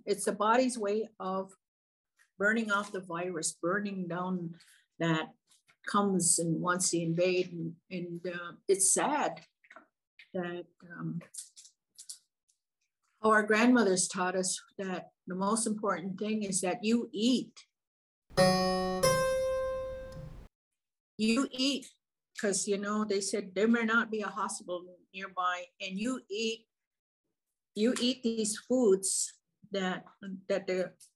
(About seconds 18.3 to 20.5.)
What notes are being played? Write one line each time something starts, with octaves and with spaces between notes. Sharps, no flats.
F#3
C5